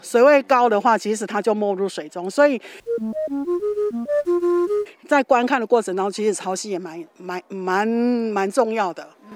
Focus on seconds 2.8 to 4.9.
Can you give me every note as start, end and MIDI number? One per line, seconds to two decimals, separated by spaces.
2.87 2.99 70
2.99 3.12 57
3.14 3.26 75
3.29 3.45 61
3.46 3.59 65
3.61 3.75 68
3.75 3.88 68
3.92 4.07 58
4.07 4.20 74
4.26 4.40 65
4.41 4.68 65
4.68 4.81 68